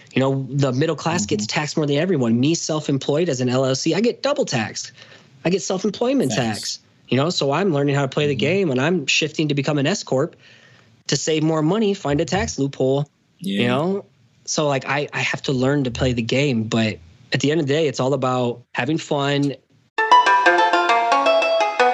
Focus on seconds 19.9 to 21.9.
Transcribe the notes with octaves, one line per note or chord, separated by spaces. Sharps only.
A4
B5
G3
F3
A4
F4
A#3
C#4
E5
E5
G#4
B3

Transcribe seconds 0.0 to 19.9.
You know, the middle class mm-hmm. gets taxed more than everyone. Me, self employed as an LLC, I get double taxed. I get self employment tax. You know, so I'm learning how to play the mm-hmm. game and I'm shifting to become an S Corp to save more money, find a tax loophole. Yeah. You know, so like I, I have to learn to play the game. But at the end of the day, it's all about having fun